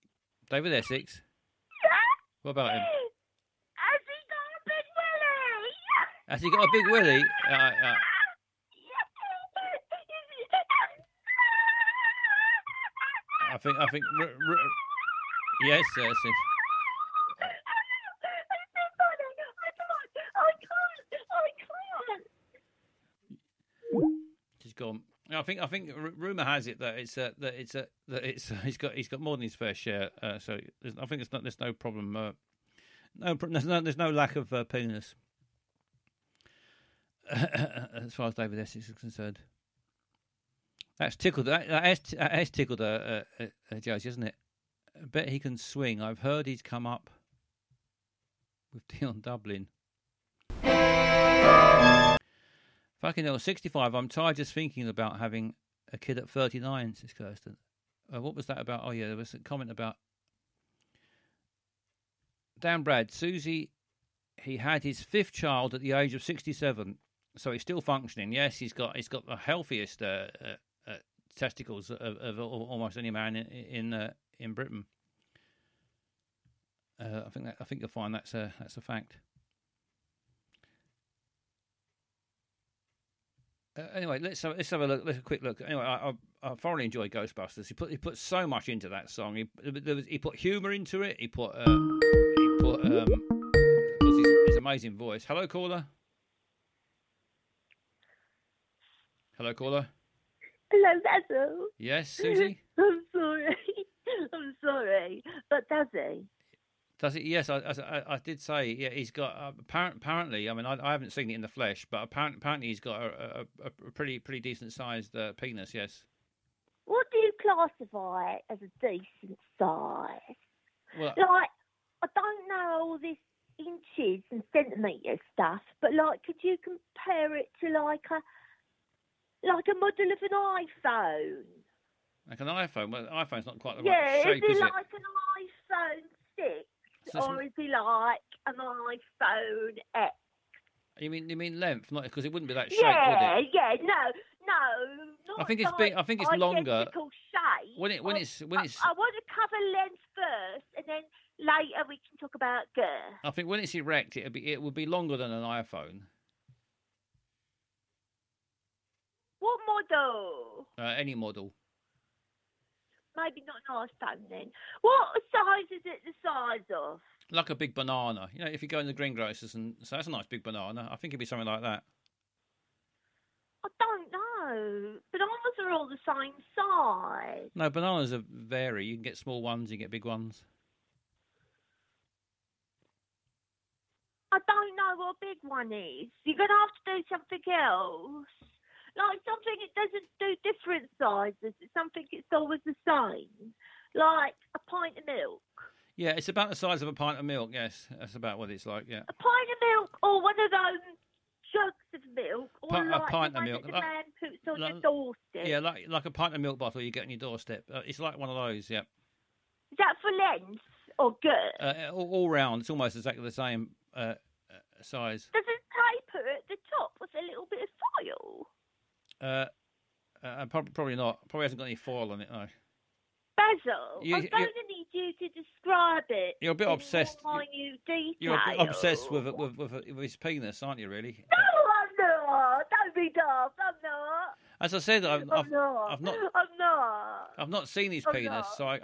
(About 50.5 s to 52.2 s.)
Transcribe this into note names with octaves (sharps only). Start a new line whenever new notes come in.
E3 C4 E4
D#2 D5 D#5
B2 A5 G#6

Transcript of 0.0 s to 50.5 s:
David Essex. Yeah. What about him? Has he got a big willy? Has he got a big willy? Uh, uh, I think. I think. R- r- yes, yes, yes. She's gone. I think. I think. r- Rumor has it that it's uh, that it's uh, that it's uh, he's got he's got more than his fair share. Uh, so I think it's not. There's no problem. Uh, no, there's no. There's no lack of uh, penis. as far as David Essex is concerned. That's tickled. That, that, has, that has tickled uh, uh, uh, Josie, hasn't it? I bet he can swing. I've heard he's come up with Dion Dublin.